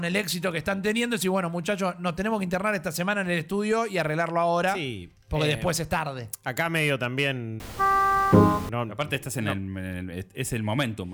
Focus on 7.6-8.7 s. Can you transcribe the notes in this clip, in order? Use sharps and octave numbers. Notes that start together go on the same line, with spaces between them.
G4
F2 G#2 G#3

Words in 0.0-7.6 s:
el éxito que están teniendo, decir, bueno, muchachos, nos tenemos que internar esta semana en el estudio y arreglarlo ahora. Sí, porque eh, después es tarde. Acá medio también.